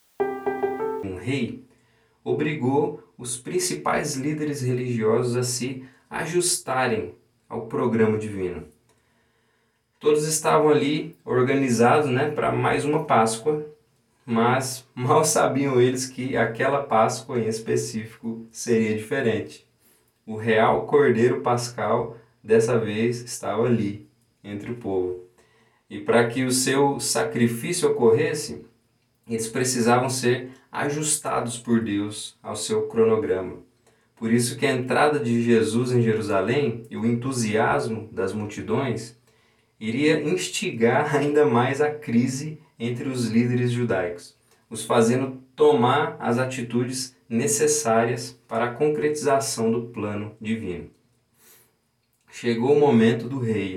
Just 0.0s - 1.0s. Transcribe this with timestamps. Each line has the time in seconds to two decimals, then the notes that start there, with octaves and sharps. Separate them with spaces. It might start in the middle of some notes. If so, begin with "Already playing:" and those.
0.20 G4
0.46 G4
0.63 G4
0.80 A4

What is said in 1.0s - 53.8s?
um rei, obrigou os principais líderes religiosos a se ajustarem ao programa divino. Todos estavam ali organizados né, para mais uma Páscoa, mas mal sabiam eles que aquela Páscoa em específico seria diferente. O real Cordeiro Pascal dessa vez estava ali, entre o povo. E para que o seu sacrifício ocorresse, eles precisavam ser ajustados por Deus ao seu cronograma. Por isso que a entrada de Jesus em Jerusalém e o entusiasmo das multidões iria instigar ainda mais a crise entre os líderes judaicos, os fazendo tomar as atitudes necessárias para a concretização do plano divino. Chegou o momento do rei,